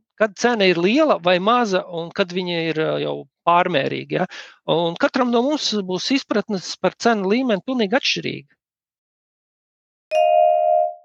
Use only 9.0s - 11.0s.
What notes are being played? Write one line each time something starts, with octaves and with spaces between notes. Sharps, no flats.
D#5 F5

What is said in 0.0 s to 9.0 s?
kad cena ir liela vai maza, un kad viņa ir jau pārmērīga. Ja? Un katram no mums būs izpratnes par cenu līmeni pilnīgi atšķirīga.